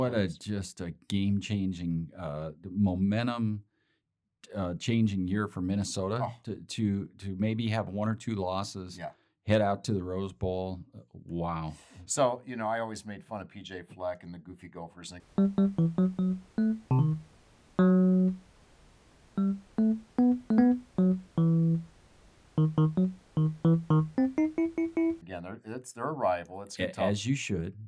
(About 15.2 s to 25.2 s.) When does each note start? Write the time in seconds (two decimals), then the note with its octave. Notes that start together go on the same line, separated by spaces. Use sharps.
15.38 G3
15.58 G3
15.78 E3
15.98 F#3
16.19 F#3
16.58 A3
16.91 C3
16.99 D#3
17.79 F#3
19.38 G3
19.78 A3
20.19 B3
20.50 A3
20.58 B3
20.98 F#3
21.38 E3
22.58 D#3
22.78 D#3
22.97 F#3
23.37 D#3
23.65 E3
23.90 D#3
24.18 C4
24.38 D#4
24.58 E4
24.78 E4
24.97 E4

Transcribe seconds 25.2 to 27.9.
again, they're, it's their rival. It's tough. As you should.